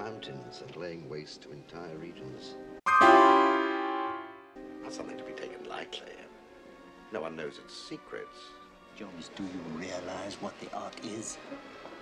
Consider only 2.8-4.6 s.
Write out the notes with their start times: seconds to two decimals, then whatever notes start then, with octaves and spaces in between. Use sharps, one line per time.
2.86 C6 D6 D#6 G6 C7
3.01 C#4 E4 F4 G4 G5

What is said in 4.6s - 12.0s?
Not something to be taken lightly. No one knows its secrets. Jones, do you realize what the Ark is?